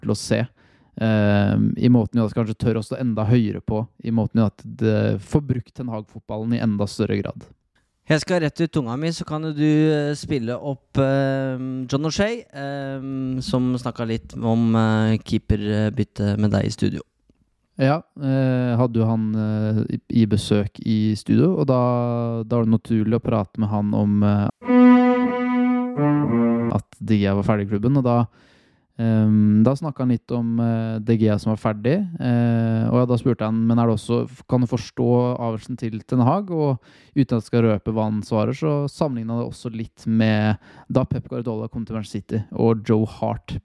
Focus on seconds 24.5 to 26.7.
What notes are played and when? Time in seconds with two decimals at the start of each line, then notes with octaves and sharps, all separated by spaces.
24.66 B3
25.28 B3
25.97 D3
26.29 A#2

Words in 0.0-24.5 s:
til å se. Um, I måten United kanskje tør å stå enda høyere på. I måten United får brukt Ten Hag-fotballen i enda større grad. Jeg skal rett ut tunga mi, så kan du eh, spille opp uh, John O'Shay, uh, som snakka litt om uh, keeperbytte med deg i studio. Ja, uh, hadde jo han eh, i besøk i studio, og da, da, var det naturlig å prate med han om eh,